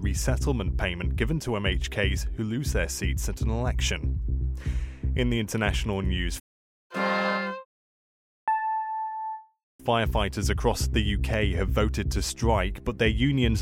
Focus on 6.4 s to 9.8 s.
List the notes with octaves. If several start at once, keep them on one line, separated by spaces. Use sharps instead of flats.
F2 A#2 G3 F4 C5
A5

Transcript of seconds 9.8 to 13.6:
firefighters across the UK have voted to strike, but their union's